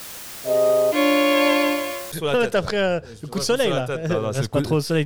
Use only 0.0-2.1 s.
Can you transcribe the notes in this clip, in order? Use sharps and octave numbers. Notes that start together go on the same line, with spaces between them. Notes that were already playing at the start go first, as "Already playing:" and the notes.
C3 G#4 D#5
D4 F4 C#5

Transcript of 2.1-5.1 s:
sur la tête. T'as pris prends coup de un soleil la là. Non, non, c'est pas trop au soleil,